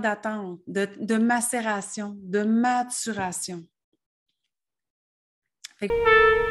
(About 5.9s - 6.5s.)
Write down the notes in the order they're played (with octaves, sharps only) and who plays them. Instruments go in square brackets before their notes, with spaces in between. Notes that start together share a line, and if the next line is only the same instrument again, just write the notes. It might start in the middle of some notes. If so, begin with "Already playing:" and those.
Already playing: [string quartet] A#4
[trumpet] A4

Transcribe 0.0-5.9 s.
d'attente, de, macération, de maturation. il